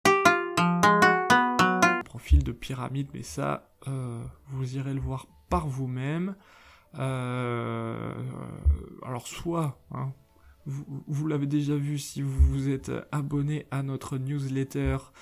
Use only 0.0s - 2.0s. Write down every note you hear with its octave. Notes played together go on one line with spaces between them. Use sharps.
G4
F4
F3
G#3
F#4
B3
F#3
F4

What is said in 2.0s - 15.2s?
profil de pyramide, mais ça, euh, vous irez le voir par vous-même. Euh, alors soit, hein, vous, vous l'avez déjà vu si vous vous êtes abonné à notre newsletter